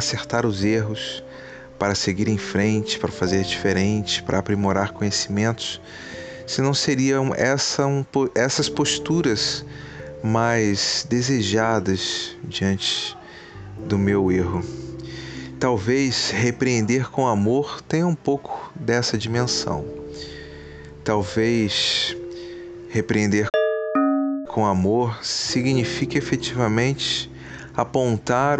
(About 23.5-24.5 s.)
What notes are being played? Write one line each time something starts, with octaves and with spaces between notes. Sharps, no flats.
A4 D#5
C#4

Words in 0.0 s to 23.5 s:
acertar os erros, para seguir em frente, para fazer diferente, para aprimorar conhecimentos, se não seriam essa, um, essas posturas mais desejadas diante do meu erro. Talvez repreender com amor tenha um pouco dessa dimensão. Talvez repreender